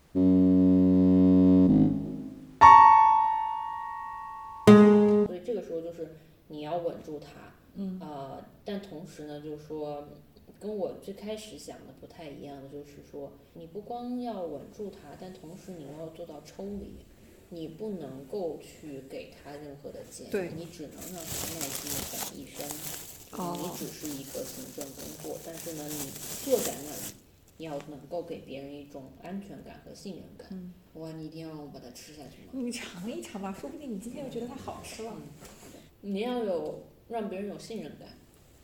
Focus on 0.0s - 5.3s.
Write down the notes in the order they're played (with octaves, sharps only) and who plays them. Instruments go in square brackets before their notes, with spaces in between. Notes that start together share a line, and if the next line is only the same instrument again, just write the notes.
[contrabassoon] F#2
G#1
[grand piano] A5 A#5 C#6
[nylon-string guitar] G#3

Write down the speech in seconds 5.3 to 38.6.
所以这个时候就是你要稳住他，嗯。呃，但同时呢，就是说，跟我最开始想的不太一样的，就是说，你不光要稳住他，但同时你要做到抽离，你不能够去给他任何的建议，你只能让他耐心的讲一声，哦你只是一个行政工作，但是呢，你坐在那里。你要能够给别人一种安全感和信任感。嗯哇，你一定要让我把它吃下去吗？你尝一尝吧，说不定你今天又觉得它好吃了。你要有让别人有信任感。